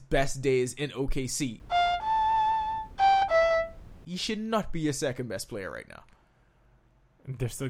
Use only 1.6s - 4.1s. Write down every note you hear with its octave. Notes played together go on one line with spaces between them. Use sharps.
F5
A5
G5
E5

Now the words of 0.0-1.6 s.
best days in OKC.